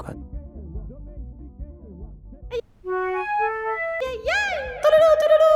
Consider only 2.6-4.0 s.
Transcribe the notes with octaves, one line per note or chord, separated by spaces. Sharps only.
F#4
G#5
A4
E5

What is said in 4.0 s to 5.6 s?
aïe aïe